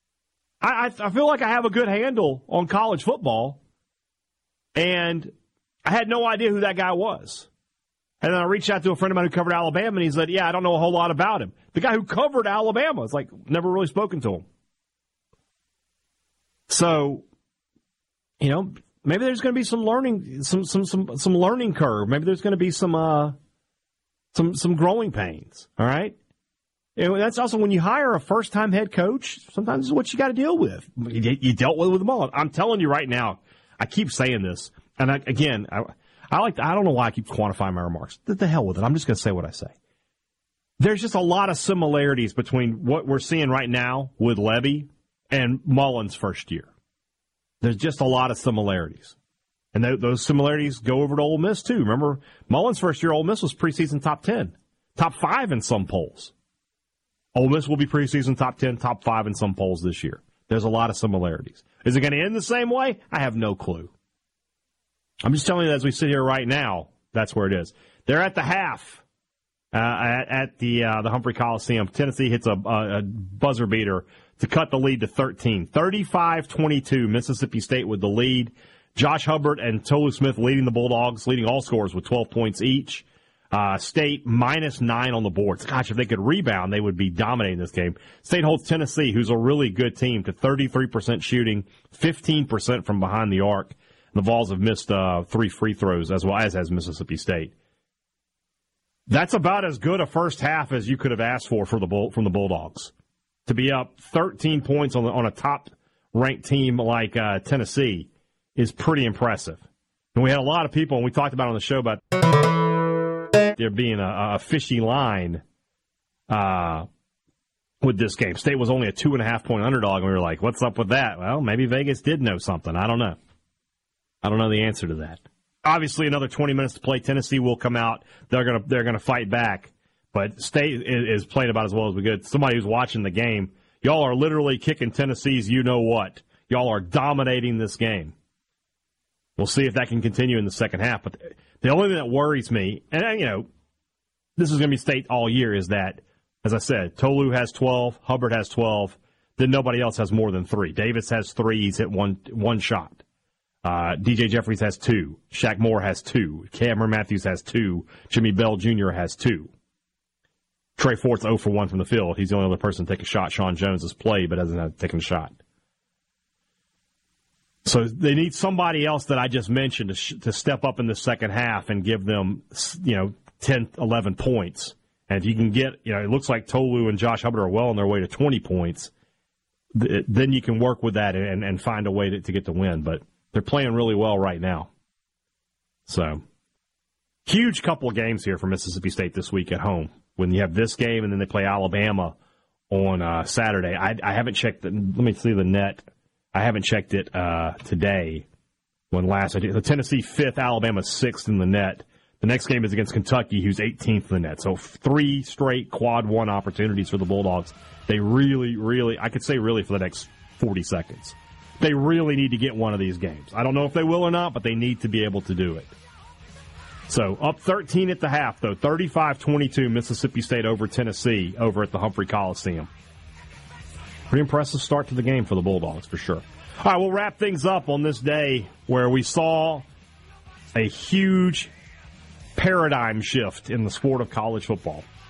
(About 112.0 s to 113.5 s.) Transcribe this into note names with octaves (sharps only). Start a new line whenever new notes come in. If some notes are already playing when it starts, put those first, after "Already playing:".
F#3
E3
D3
E3
G#3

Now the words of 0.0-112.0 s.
I, I, I feel like I have a good handle on college football, and I had no idea who that guy was. And then I reached out to a friend of mine who covered Alabama, and he said, "Yeah, I don't know a whole lot about him." The guy who covered Alabama is like never really spoken to him. So, you know, maybe there's going to be some learning, some some some some learning curve. Maybe there's going to be some uh some some growing pains. All right. And that's also when you hire a first time head coach, sometimes it's what you got to deal with. You, you, dealt with, with them all. I'm telling you right now, I keep saying this. And I, again, I, I like, to, I don't know why I keep quantifying my remarks. The, the hell with it. I'm just going to say what I say. There's just a lot of similarities between what we're seeing right now with Lebby and Mullins' first year. There's just a lot of similarities. And th- those similarities go over to Ole Miss too. Remember, Mullins' first year, Ole Miss was preseason top 10, top five in some polls. Ole Miss will be preseason top 10, top 5 in some polls this year. There's a lot of similarities. Is it going to end the same way? I have no clue. I'm just telling you as we sit here right now, that's where it is. They're at the half uh, at, at, the uh, the Humphrey Coliseum. Tennessee hits a, a, buzzer beater to cut the lead to 13. 35-22, Mississippi State with the lead. Josh Hubbard and Tolu Smith leading the Bulldogs, leading all scores with 12 points each. Uh, State minus nine on the boards. Gosh, if they could rebound, they would be dominating this game. State holds Tennessee, who's a really good team, to 33% shooting, 15% from behind the arc. The Vols have missed uh, three free throws, as well as has Mississippi State. That's about as good a first half as you could have asked for, for the Bull, from the Bulldogs. To be up 13 points on, the, on a top ranked team like uh, Tennessee is pretty impressive. And we had a lot of people, and we talked about on the show about